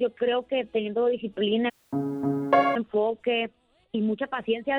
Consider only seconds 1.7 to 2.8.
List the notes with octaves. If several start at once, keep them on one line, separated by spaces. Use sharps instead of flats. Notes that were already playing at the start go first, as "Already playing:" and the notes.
C#3
C#3
C#5 F5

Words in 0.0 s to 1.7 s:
yo creo que teniendo disciplina,